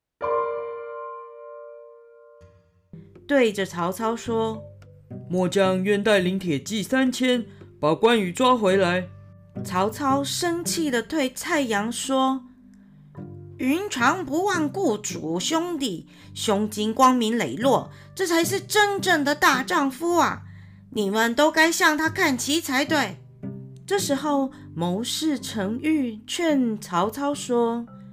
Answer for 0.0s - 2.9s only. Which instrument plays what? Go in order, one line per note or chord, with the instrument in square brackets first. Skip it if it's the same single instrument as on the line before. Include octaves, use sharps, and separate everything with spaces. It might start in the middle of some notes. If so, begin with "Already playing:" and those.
[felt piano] A#4 D5 C6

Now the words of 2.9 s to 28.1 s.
对着曹操说：“末将愿带领铁骑三千，把关羽抓回来。”曹操生气的对蔡阳说：“云长不忘故主兄弟，胸襟光明磊落，这才是真正的大丈夫啊！”你们都该向他看齐才对。这时候，谋士程昱劝曹操说